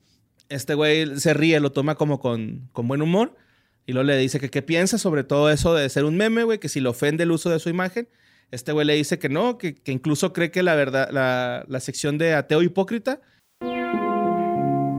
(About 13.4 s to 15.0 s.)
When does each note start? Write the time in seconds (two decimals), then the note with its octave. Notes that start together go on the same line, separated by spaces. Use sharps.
13.61 B3 F4
13.93 G#3
14.24 F3
14.55 C#3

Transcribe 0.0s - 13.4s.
este güey se ríe, lo toma como con, con buen humor. Y luego le dice que qué piensa sobre todo eso de ser un meme, güey, que si le ofende el uso de su imagen. Este güey le dice que no, que, que incluso cree que la verdad, la, la sección de ateo hipócrita